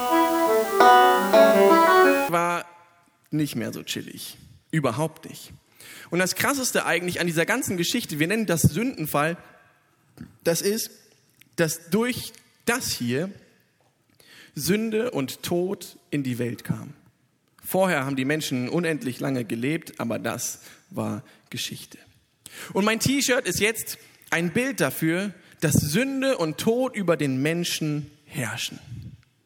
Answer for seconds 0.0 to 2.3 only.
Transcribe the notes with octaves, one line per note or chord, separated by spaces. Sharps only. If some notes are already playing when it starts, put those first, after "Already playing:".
Already playing: B3
E4
E4
A3
G4
B3 F#4
C#4
G3
A3 C#4
G3
E4
F#4
C#4